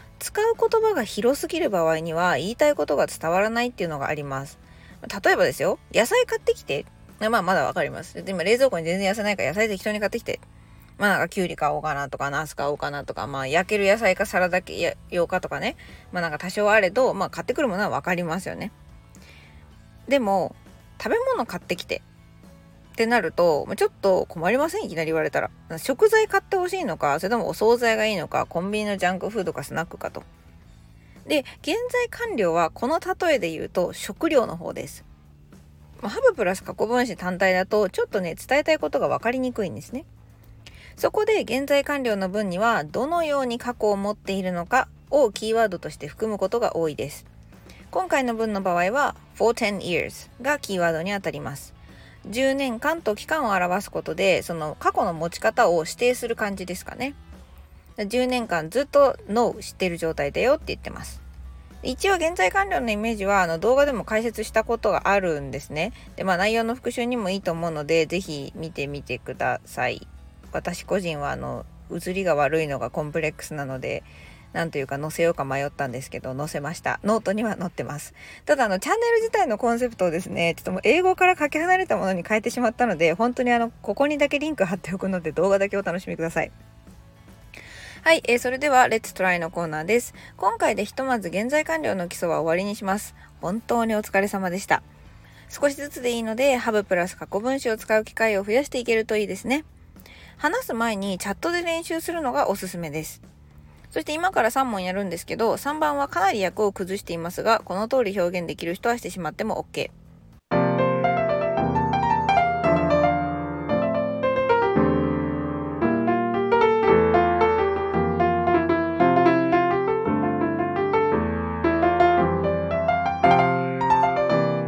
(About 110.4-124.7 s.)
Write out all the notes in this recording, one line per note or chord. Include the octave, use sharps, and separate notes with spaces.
C3 F3 A#3 D5
C5
F5
E5
D5
E5
E2 C3 E3 A#3 G5
A5
G5
A#5
A5
G5
F5
E2 D3 F3 E5
E5
D5
F5
A2 F3 C4 D5
E5
D5
C5
C5
A#4
G4
E2 D3 A3 C4
A#2 G3 A#3 E4
F4
G4
A#4
A4
G4
E2 E3 A3 A4
F4
A4
G4
G4
F2 E3 A#3 G4
F4
F4
E4
E4
C3 F3 C4 F4
F4
E4
F4
G4
A4
G2 D3 A3 C4 A4
F4
E4
F4
G4
A4
E2 E3 A3
E4
F4
F4
F2 E3 G3 C4 G4
D5
E5
F5
G5
C3 F3 C4 F5
G5
F5
A#5
A5
F5
D5
C3 E3 A#3 D5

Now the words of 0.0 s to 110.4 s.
使う言葉が広すぎる場合には言いたいことが伝わらないっていうのがあります。例えばですよ、野菜買ってきて。まあまだわかります。でも冷蔵庫に全然野菜ないから野菜適当に買ってきて。まあなんかキュウリ買おうかなとか、ナス買おうかなとか、まあ焼ける野菜かサラダ用かとかね。まあなんか多少あれど、まあ買ってくるものはわかりますよね。でも、食べ物買ってきてってなると、ちょっと困りません？いきなり言われたら。食材買ってほしいのか、それともお惣菜がいいのか、コンビニのジャンクフードかスナックかと。で、現在完了はこの例えで言うと食料の方です。ハブプラス過去分詞単体だとちょっとね、伝えたいことが分かりにくいんですね。そこで現在完了の文にはどのように過去を持っているのかをキーワードとして含むことが多いです。今回の文の場合は for 10 years がキーワードにあたります。10年間と期間を表すことでその過去の持ち方を指定する感じですかね。10年間ずっと No 知ってる状態だよって言ってます。一応現在完了のイメージはあの動画でも解説したことがあるんですね。でまあ内容の復習にもいいと思うので是非見てみてください。私個人はあの写りが悪いのがコンプレックスなのでなんというか載せようか迷ったんですけど、載せました。ノートには載ってます。ただ、あの、チャンネル自体のコンセプトをですね、ちょっともう英語からかけ離れたものに変えてしまったので、本当にあの、ここにだけリンク貼っておくので、動画だけお楽しみください。はい、えー、それでは、レッツトライのコーナーです。今回でひとまず現在完了の基礎は終わりにします。本当にお疲れ様でした。少しずつでいいので、ハブプラス過去分詞を使う機会を増やしていけるといいですね。話す前にチャットで練習するのがおすすめです。そして今から3問やるんですけど、3番はかなり役を崩していますが、この通り表現できる人はしてしまっても OK。